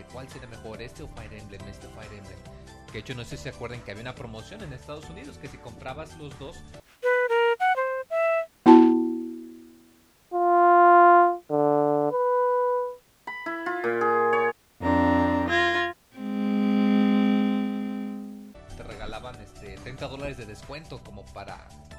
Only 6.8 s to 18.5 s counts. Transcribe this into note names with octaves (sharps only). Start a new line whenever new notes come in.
B4
A#4
F#5
C5
E5
B3 E4 F#4 A5
F4
D3
B4
B5
E4
F4
A#2
G#4
C#5
F2 C4 D4 A#5
F4 G#6 A#6
G#3 C4